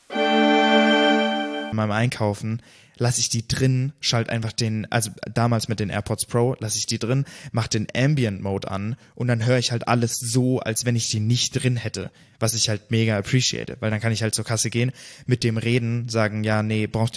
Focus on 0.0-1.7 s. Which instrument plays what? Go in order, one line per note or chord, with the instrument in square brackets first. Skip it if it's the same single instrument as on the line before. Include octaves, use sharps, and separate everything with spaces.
[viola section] A3 D4 G5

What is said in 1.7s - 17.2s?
meinem Einkaufen, lasse ich die drin, schalt einfach den, also damals mit den AirPods Pro, lasse ich die drin, mach den Ambient Mode an und dann höre ich halt alles so, als wenn ich die nicht drin hätte, was ich halt mega appreciate, weil dann kann ich halt zur Kasse gehen, mit dem reden, sagen, ja, nee, brauchst